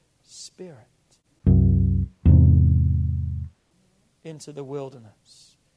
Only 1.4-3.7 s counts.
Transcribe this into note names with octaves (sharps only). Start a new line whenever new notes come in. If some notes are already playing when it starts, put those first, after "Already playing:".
C2 F#2
E2 G#2 C3